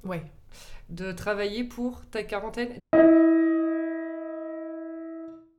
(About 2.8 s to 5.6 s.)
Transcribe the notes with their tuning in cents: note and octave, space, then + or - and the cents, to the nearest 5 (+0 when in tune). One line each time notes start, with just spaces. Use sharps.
E4 -15 D#5 +15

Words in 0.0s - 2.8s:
Ouais de travailler pour ta quarantaine.